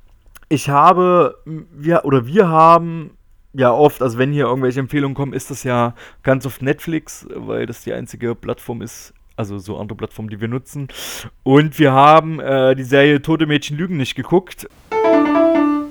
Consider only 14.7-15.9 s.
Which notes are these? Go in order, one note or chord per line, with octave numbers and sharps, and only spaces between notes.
A4
E4
D4
D4
E4
D4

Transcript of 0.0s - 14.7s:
ich habe, wir, oder wir haben ja oft, also wenn hier irgendwelche Empfehlungen kommen, ist das ja ganz oft Netflix, weil das die einzige Plattform ist, also so andere Plattform, die wir nutzen. Und wir haben äh, die Serie Tote Mädchen lügen nicht geguckt.